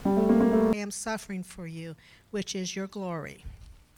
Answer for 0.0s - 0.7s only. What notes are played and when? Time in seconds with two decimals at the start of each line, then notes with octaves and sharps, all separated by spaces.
0.05 G3
0.17 A3
0.29 A#3
0.40 A#3
0.52 A3